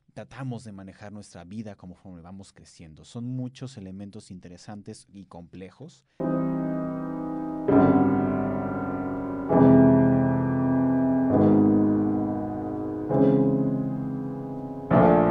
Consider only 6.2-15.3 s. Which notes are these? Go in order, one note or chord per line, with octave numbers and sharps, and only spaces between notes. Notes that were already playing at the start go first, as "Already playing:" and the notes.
Already playing: E3 G3 C4 D#4
G#1 F#2 D3 G3
F2 C3 E3 G#3
G#1 G#2 D#3 G#3 B3
C#3 E3 G#3 C4
A#1 A#2 F3 A3 D4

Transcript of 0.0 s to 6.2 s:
tratamos de manejar nuestra vida conforme vamos creciendo. Son muchos elementos interesantes y complejos